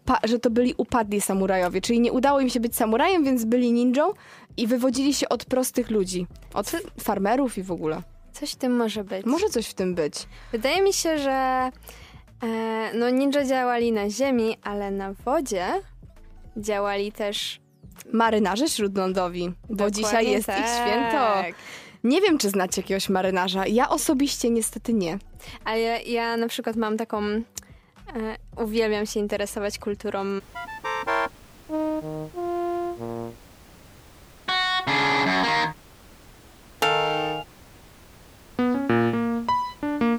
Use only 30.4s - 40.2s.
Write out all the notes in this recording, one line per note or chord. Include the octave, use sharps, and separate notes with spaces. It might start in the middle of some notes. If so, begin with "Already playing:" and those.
F5 B5
A5
A4 C5 A#5 D6
E4 A#4 C#5 G5 A5 C6
D#4
D#3
F4
A#2
F#4
C#3 D4
F#2
D#3 A#3
D#3 A4 F5 G#5 F7
B3
C#4
A#2
A#3
B5
D4
A#3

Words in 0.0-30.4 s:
że to byli upadli samurajowie, czyli nie udało im się być samurajem, więc byli ninją i wywodzili się od prostych ludzi, od Co? farmerów i w ogóle. Coś w tym może być. Może coś w tym być. Wydaje mi się, że e, no ninja działali na ziemi, ale na wodzie działali też marynarze śródlądowi, bo Dokładnie dzisiaj jest tak. ich święto. Nie wiem, czy znacie jakiegoś marynarza. Ja osobiście niestety nie. Ale ja, ja na przykład mam taką uwielbiam się interesować kulturą